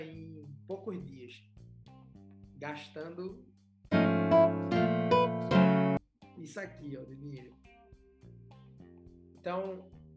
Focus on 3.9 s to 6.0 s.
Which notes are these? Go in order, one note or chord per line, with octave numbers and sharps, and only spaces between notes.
G#2 F3 A3 C#4 D#4
E4
A#2 F3 A3 F4
B4
C#3 F#3 A3 C#4 C5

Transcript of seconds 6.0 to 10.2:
isso aqui, ó, de dinheiro. Então,